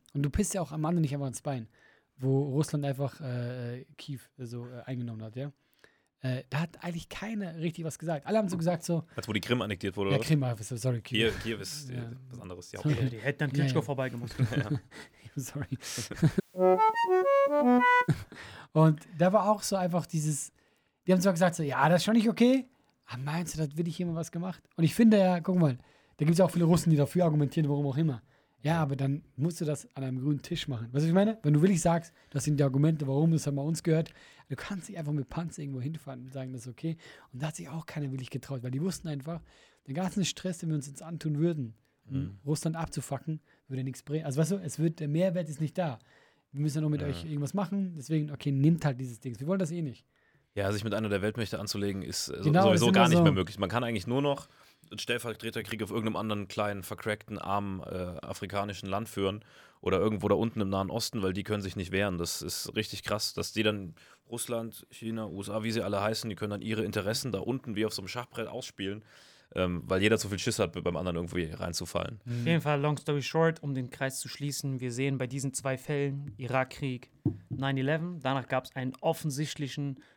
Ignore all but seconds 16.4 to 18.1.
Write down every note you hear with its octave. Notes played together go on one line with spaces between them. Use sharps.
F#3
A4
A#5
F#4
C#5
D4
B3
B4